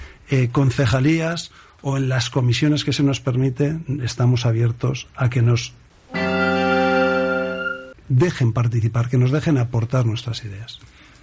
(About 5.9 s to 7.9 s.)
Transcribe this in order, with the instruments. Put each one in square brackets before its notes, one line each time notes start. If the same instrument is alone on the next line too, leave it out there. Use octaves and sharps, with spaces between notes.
[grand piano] F#2 B6 [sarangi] C4 [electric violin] G4 A5 [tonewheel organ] F6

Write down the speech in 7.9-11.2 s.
dejen participar, que nos dejen aportar nuestras ideas.